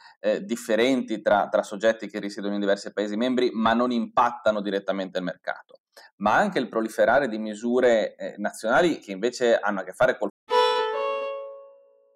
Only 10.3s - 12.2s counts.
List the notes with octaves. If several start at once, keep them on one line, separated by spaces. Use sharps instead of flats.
A4 B4
C#5